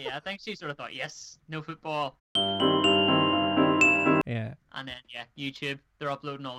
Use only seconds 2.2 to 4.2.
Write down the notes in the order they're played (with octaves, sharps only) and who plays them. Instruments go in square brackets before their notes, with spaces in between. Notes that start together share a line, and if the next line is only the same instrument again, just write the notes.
[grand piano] G2 [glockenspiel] G7
[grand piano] D#3 G3 C4 E4 [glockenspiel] F#7
[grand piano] G2 [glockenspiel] F7
[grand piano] D#3 G3 C4 E4
G2
D#3 G3 C4 E4
[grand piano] G2 [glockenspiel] E7
[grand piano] D#3 G3 C4 E4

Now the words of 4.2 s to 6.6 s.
yeah. And then yeah, YouTube, they're uploading all